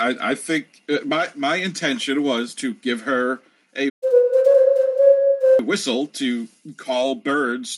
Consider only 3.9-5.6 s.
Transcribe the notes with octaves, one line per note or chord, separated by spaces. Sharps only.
C5
B4
C5
C#5
C5
C5
C#5
C5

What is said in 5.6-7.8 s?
whistle to call birds